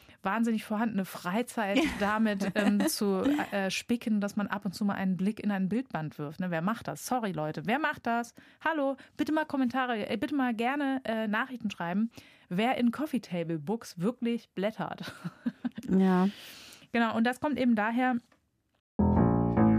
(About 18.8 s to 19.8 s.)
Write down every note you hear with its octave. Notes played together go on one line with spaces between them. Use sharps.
E1
A#1
A1